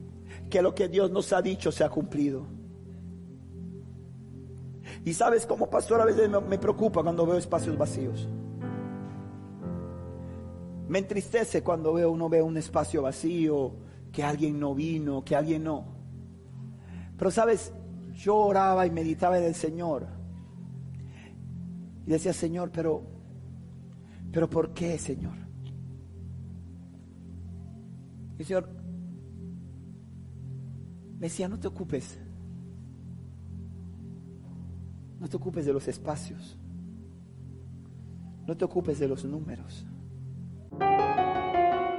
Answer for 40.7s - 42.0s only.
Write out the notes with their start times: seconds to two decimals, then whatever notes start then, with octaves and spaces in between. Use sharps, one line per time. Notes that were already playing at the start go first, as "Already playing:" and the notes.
Already playing: F#2 D3 F3 G#3
40.81 G4 G5
40.99 G#4 G#5
41.17 F#4 F#5
41.35 F#4 F#5
41.54 F4 F5
41.72 F#4 F#5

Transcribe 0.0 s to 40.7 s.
Que lo que Dios nos ha dicho se ha cumplido. Y sabes, como pastor a veces me, preocupa cuando veo espacios vacíos. Me entristece cuando veo uno ve un espacio vacío, que alguien no vino, que alguien no. Pero sabes, yo oraba y meditaba en el Señor. Y decía, Señor, pero, pero ¿por qué, Señor? Y el Señor me decía, no te ocupes. No te ocupes de los espacios. No te ocupes de los números.